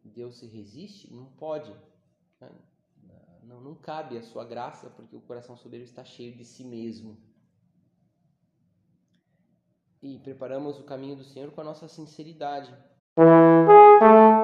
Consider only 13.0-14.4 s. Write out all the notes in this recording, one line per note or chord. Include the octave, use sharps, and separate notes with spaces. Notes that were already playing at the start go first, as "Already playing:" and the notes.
E3
G#4
A3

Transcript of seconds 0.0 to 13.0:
Deus se resiste, não pode, né? não, não cabe a sua graça, porque o coração soberbo está cheio de si mesmo. E preparamos o caminho do Senhor com a nossa sinceridade,